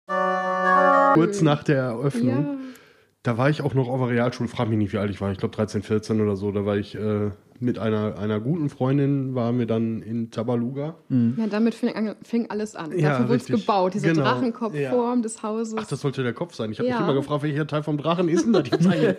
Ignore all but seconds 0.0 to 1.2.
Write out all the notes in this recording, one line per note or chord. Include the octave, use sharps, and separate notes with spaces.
F#3 D5
F#3
C#5
C#4 D5
D#5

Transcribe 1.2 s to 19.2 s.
kurz nach der Eröffnung. Ja. Da war ich auch noch auf der Realschule, frag mich nicht, wie alt ich war, ich glaube 13, 14 oder so. Da war ich äh, mit einer, einer guten Freundin, waren wir dann in Tabaluga. Ja, damit fing, fing alles an. Ja, Dafür wurde es gebaut, diese Genau. Drachenkopfform des Hauses. Ach, das sollte der Kopf sein. Ich habe Ja. mich immer gefragt, welcher Teil vom Drachen ist denn das jetzt eigentlich?